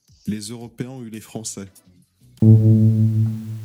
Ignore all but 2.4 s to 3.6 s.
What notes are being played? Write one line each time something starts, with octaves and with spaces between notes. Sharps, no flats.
A2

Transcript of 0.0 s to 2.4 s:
les Européens ont eu les Français.